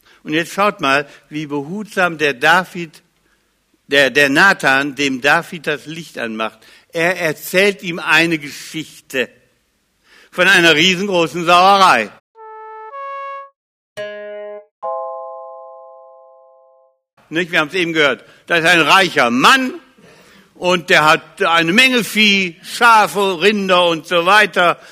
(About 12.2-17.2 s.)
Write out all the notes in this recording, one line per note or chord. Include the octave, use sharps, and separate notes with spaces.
A4
C#5
G#3
C5 E5 G#5 C6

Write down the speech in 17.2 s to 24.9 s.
Nicht? Wir haben es eben gehört. Da ist ein reicher Mann, und der hat eine Menge Vieh, Schafe, Rinder und so weiter.